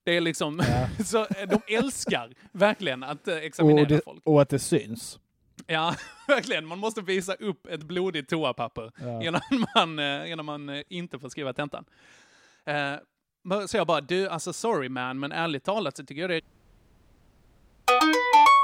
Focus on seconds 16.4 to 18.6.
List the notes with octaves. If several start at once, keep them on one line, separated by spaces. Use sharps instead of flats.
B3
D#4
B4
D4
C#6